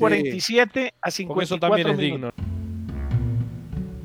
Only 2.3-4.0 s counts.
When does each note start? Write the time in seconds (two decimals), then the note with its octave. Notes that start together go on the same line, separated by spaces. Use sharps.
2.38 F2 A3
2.89 C#2
3.11 A#2 B3
3.40 E3
3.72 D3 F#3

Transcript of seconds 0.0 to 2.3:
47 a Porque 54 eso también es digno, ¿no?